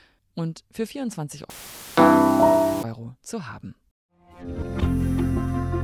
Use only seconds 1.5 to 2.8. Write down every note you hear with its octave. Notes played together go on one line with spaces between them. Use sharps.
G2 E3 C4
E5 A#5